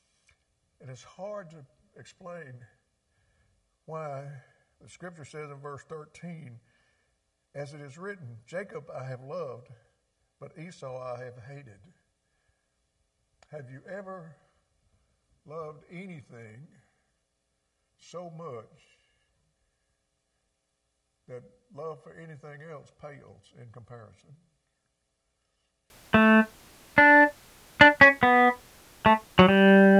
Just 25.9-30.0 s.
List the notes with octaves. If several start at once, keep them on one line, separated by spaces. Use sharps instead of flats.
A3
D4
D4
C#4
B3
A3
F#3
G3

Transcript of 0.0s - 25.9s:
And it's hard to explain why the scripture says in verse 13, as it is written, Jacob I have loved, but Esau I have hated. Have you ever loved anything so much that love for anything else pales in comparison?